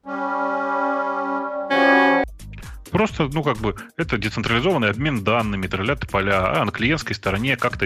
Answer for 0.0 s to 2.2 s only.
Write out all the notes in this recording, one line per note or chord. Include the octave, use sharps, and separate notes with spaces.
G3 C#4
F3 G3 C#4 F#4